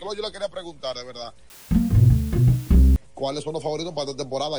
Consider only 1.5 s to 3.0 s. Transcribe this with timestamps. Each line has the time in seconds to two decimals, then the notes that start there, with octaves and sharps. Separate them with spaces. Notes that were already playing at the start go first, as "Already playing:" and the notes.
1.71 F#3 A#3
1.90 G#1 B2
2.10 D2
2.32 B2 F4
2.48 D#4
2.71 C2 F#3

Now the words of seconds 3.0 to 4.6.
¿cuáles son los favoritos para esta temporada?